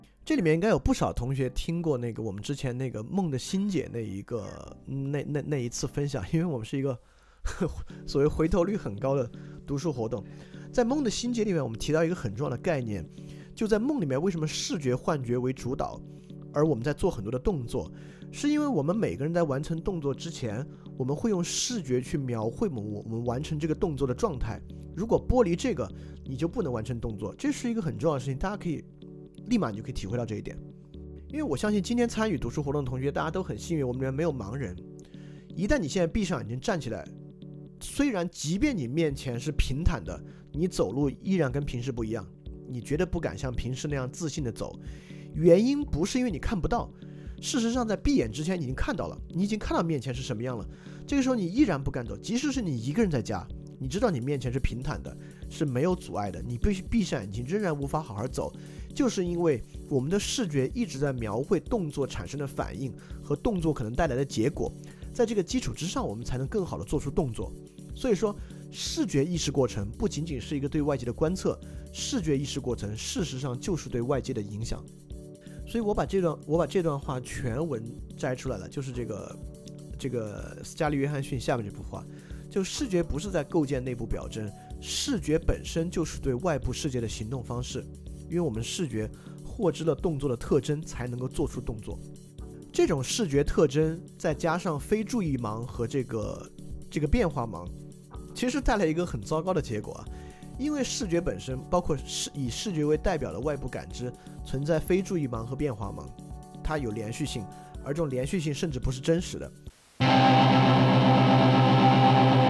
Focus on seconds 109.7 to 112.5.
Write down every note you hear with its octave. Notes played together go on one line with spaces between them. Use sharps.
B1 C3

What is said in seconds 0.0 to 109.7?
这里面应该有不少同学听过那个我们之前那个梦的心姐那一个那那那一次分享，因为我们是一个所谓回头率很高的读书活动。在梦的心结里面，我们提到一个很重要的概念，就在梦里面，为什么视觉幻觉为主导，而我们在做很多的动作，是因为我们每个人在完成动作之前，我们会用视觉去描绘我我们完成这个动作的状态。如果剥离这个，你就不能完成动作，这是一个很重要的事情，大家可以立马你就可以体会到这一点。因为我相信今天参与读书活动的同学，大家都很幸运，我们里面没有盲人。一旦你现在闭上眼睛站起来，虽然即便你面前是平坦的，你走路依然跟平时不一样，你绝对不敢像平时那样自信的走。原因不是因为你看不到，事实上在闭眼之前你已经看到了，你已经看到面前是什么样了。这个时候你依然不敢走，即使是你一个人在家。你知道你面前是平坦的，是没有阻碍的，你必须闭上眼睛，仍然无法好好走，就是因为我们的视觉一直在描绘动作产生的反应和动作可能带来的结果，在这个基础之上，我们才能更好的做出动作。所以说，视觉意识过程不仅仅是一个对外界的观测，视觉意识过程事实上就是对外界的影响。所以我把这段我把这段话全文摘出来了，就是这个这个斯嘉丽约翰逊下面这幅画。就视觉不是在构建内部表征，视觉本身就是对外部世界的行动方式，因为我们视觉获知了动作的特征，才能够做出动作。这种视觉特征再加上非注意盲和这个这个变化盲，其实带来一个很糟糕的结果啊，因为视觉本身包括视以视觉为代表的外部感知存在非注意盲和变化盲，它有连续性，而这种连续性甚至不是真实的，